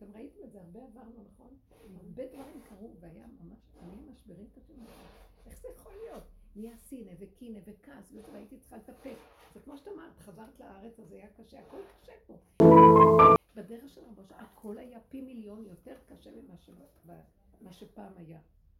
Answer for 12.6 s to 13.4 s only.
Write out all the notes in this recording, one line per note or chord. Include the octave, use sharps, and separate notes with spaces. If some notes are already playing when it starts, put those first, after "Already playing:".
Already playing: F#2 E3 A3
B5
C6
D6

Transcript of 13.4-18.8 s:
בדרך של רבו הכל היה פי מיליון יותר קשה ממה שפעם היה.